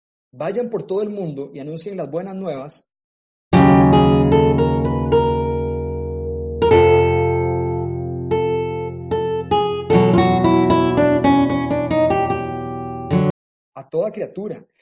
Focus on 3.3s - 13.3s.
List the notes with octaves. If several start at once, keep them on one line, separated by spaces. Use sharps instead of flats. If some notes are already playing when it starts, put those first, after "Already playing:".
D#2 C#3 F#3 G4
G#4
A4
A#4
B4
A#4
A#4
F2 C3 F3 A4
A4
A4
G#4
E2 B2 F#3 A4
F4
F#4
E4
E4
D4
C#4
C#4
D4
D#4
G4
G4
D3 F#3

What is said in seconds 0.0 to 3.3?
Vayan por todo el mundo y anuncien las buenas nuevas